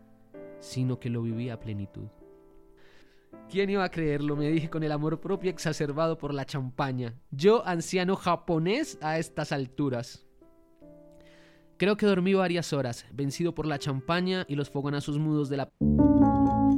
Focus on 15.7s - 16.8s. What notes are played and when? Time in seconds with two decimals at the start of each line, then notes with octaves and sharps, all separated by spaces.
15.81 D2
15.98 A1 D4
16.17 A1
16.22 C#4
16.34 A1
16.45 C#4
16.51 A1